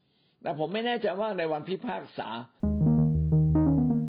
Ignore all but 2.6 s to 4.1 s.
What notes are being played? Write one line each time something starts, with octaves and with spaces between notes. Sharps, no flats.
D#2 G#3
D#3
A#3
D#3
D#2
D#3
D#2
D#4
D#3 C#4
B3
A#3